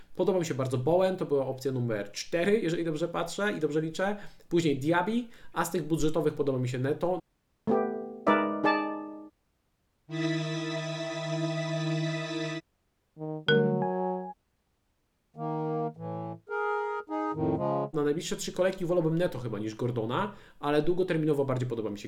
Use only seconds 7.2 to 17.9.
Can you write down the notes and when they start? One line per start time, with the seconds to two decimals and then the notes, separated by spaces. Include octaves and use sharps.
7.67 A3 B3 G4
8.27 G#3 D#4 A#4 B4 D5 E5
8.64 D#4 G#4 D5 A5
10.07 D#3 E4 E5 D#6 A6 B6
13.18 D#3
13.48 D3 F#3 G3 A3 A#4
13.82 G#5
15.36 D#3 A#3
15.97 A2 E3
16.49 G#4 A#4
17.10 D#4 G#4
17.34 F2 A2 D#3
17.57 C#3 F3 G#3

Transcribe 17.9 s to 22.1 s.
Na najbliższe trzy kolejki wolałbym Neto chyba niż Gordona, ale długoterminowo bardziej podoba mi się